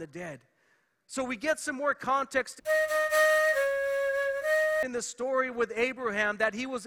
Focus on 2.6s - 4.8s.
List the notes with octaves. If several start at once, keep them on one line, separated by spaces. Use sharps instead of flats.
D#5
D#5
D#5
C#5
D#5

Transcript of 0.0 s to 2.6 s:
the dead. So we get some more context